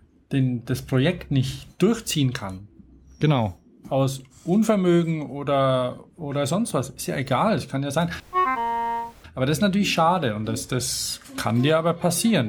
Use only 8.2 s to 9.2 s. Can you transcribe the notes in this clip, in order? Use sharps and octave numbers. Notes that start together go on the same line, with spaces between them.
F#4
C4
A#3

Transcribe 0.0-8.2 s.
den, das Projekt nicht durchziehen kann, Genau. Aus Unvermögen oder, oder sonst was. Ist ja egal, es kann ja sein.